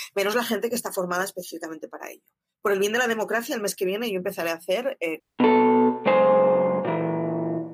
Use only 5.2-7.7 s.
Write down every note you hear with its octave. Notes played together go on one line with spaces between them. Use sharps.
B2 A4
C#2 F#2 G#3 C5 G#5
A#2 E3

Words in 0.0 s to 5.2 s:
menos la gente que está formada específicamente para ello. por el bien de la democracia, el mes que viene yo empezaré a hacer eh,